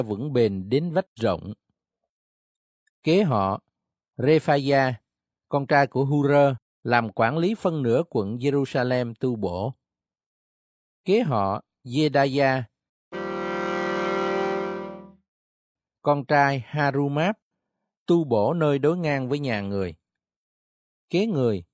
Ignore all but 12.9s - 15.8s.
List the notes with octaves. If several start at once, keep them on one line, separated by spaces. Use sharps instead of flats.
D#2 F3 G3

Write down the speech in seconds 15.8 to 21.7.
con trai Harumap, tu bổ nơi đối ngang với nhà người. Kế người,